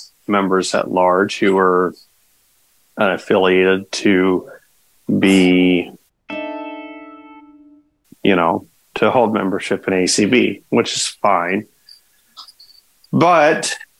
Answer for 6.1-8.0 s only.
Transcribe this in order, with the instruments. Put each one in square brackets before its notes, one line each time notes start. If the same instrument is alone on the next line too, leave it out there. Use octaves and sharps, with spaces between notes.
[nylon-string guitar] D4 D#4 [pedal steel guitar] A4 E5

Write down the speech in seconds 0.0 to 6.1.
members at large who are unaffiliated to be,